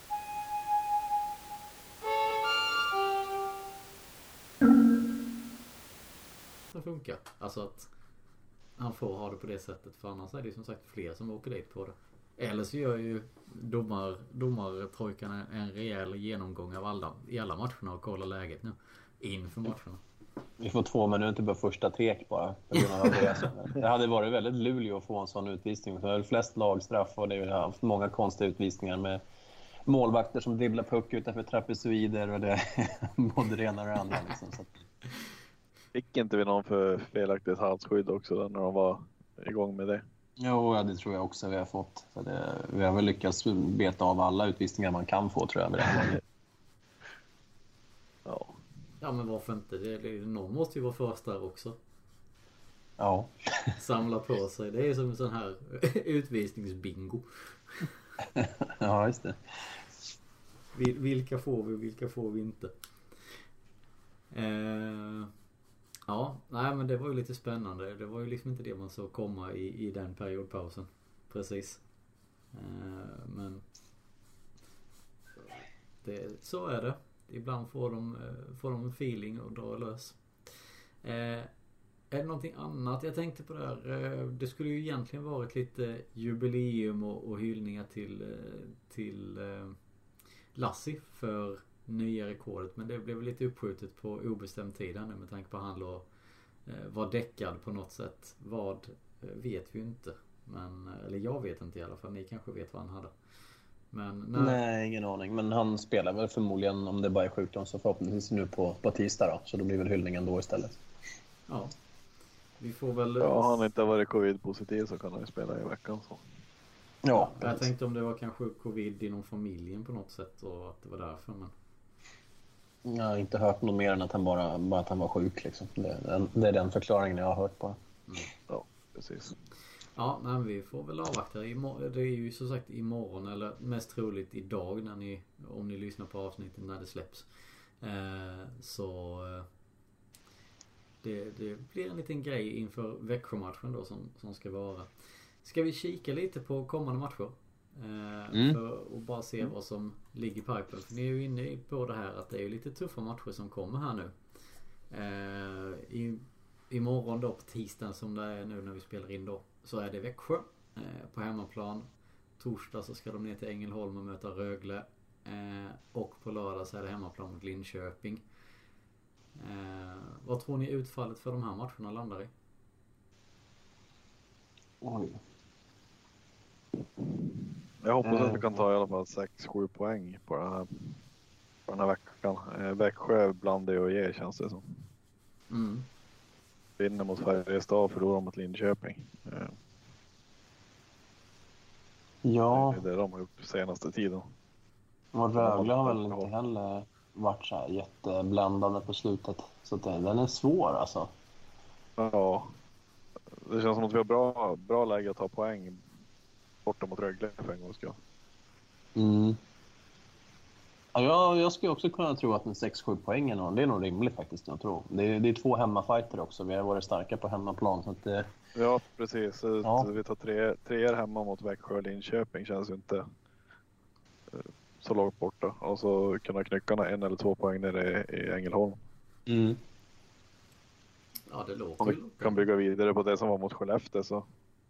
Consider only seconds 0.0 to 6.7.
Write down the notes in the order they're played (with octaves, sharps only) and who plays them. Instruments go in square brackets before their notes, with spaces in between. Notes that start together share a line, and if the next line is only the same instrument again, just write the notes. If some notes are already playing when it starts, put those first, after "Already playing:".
[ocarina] G#5
[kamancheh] A4 C#5
D6 F6
G4
[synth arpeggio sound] A#3 B3 C#4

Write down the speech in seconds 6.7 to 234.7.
den funkar. Alltså att han får ha det på det sättet. För annars är det ju som sagt fler som åker dit på det. Eller så gör ju domar, domartrojkan en, en rejäl genomgång av alla, i alla matcherna och kollar läget nu. Inför matcherna. Vi får två minuter på första tek bara. Det hade varit väldigt Luleå att få en sån utvisning. Det är flest lagstraff och det har haft många konstiga utvisningar med målvakter som dribblar puck utanför trapezoider och det både det ena och det andra. Liksom. Så Fick inte vi någon för felaktigt halsskydd också där när de var igång med det? jo, ja, det tror jag också vi har fått. Så det, vi har väl lyckats beta av alla utvisningar man kan få tror jag. vid det. Ja. Ja men varför inte? Det, det, någon måste ju vara först där också. Ja, Samla på sig. Det är som en sån här utvisningsbingo. ja just det. Vilka får vi och vilka får vi inte? Eh, ja, nej men det var ju lite spännande. Det var ju liksom inte det man såg komma i, i den periodpausen. Precis. Eh, men det, så är det. Ibland får de, eh, får de en feeling och drar lös. Eh, är det någonting annat? Jag tänkte på där? Eh, det skulle ju egentligen varit lite jubileum och, och hyllningar till, eh, till eh, Lassi för nya rekordet. Men det blev lite uppskjutet på obestämd tid här nu med tanke på att han låg, eh, var däckad på något sätt. Vad eh, vet vi inte. Men, eh, eller jag vet inte i alla fall. Ni kanske vet vad han hade. Men nej. Nej, ingen aning. Men han spelar väl förmodligen, om det bara är sjukdom, så förhoppningsvis nu på, på tisdag. Då. Så då blir väl hyllningen då istället. Ja. Vi får väl... Ja, har han inte varit covid-positiv så kan han ju spela i veckan. Så. Ja, Jag tänkte om det var kanske covid inom familjen på något sätt och att det var därför. Men Jag har inte hört något mer än att han bara, bara att han var sjuk. Liksom. Det, är den- det är den förklaringen jag har hört bara. Ja, precis. Ja, nej, men vi får väl avvakta. Det är ju som sagt imorgon eller mest troligt idag när ni, om ni lyssnar på avsnittet när det släpps. Eh, så eh, det, det blir en liten grej inför Växjö-matchen då som, som ska vara. Ska vi kika lite på kommande matcher? Eh, Mm. För att bara se vad som ligger i pipen. För ni är ju inne på det här att det är lite tuffa matcher som kommer här nu. Eh, i, imorgon då på tisdagen som det är nu när vi spelar in då. Så är det Växjö eh, på hemmaplan. Torsdag så ska de ner till Ängelholm och möta Rögle. Och på lördag så är det hemmaplan mot Linköping. Vad tror ni utfallet för de här matcherna landar i? Oj. Jag hoppas att vi kan ta i alla fall 6-7 poäng på den här, på den här veckan. Eh, Växjö bland det och ge känns det som. Mm. Vinner mot Färjestad och förlorar mot Linköping. Eh, Ja, Det är det de har gjort senaste tiden. och Rögle har väl inte heller varit så här jättebländande på slutet. Så det, den är svår alltså. Ja. Det känns som att vi har bra, bra läge att ta poäng borta mot Rögle för en gångs skull. Mm. Ja, jag, jag skulle också kunna tro att en 6-7 poäng är nog, det är nog rimligt faktiskt. Jag tror. Det, är, det är två hemmafighter också. Vi har varit starka på hemmaplan. Så att det, Ja, precis. Så Ja. Vi tar tre, treor hemma mot Växjö och Linköping känns ju inte eh, så långt borta. Och så kunna knycka en eller två poäng nere i, i Ängelholm. mm. Ja, det Om låter vi ju kan bygga vidare på det som var mot Skellefteå så,